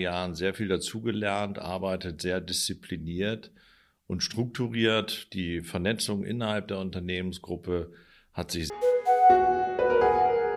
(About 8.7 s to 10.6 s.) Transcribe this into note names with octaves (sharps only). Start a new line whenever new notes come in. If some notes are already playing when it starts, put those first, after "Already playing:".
Already playing: G#4
B4
F#5
F#4
B4
A#4
G#4 F#5
A#4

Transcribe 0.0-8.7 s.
Jahren sehr viel dazugelernt, arbeitet sehr diszipliniert und strukturiert. Die Vernetzung innerhalb der Unternehmensgruppe hat sich